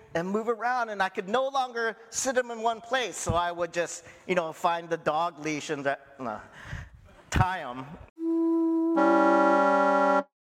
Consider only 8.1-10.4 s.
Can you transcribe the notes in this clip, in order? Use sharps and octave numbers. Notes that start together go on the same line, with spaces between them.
E4
G3 C#4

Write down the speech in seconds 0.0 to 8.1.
And move around, and I could no longer sit him in one place. So I would just, you know, find the dog leash and no, tie him.